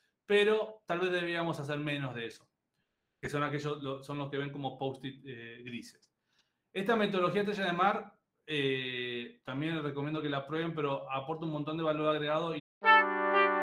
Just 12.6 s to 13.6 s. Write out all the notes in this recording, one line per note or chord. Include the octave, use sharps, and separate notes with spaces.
G3 D4 F#4 A4
G4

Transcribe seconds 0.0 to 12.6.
pero tal vez deberíamos hacer menos de eso, que son aquellos, son los que ven como post-it eh, grises. Esta metodología de llamar eh, también les recomiendo que la prueben, pero aporta un montón de valor agregado y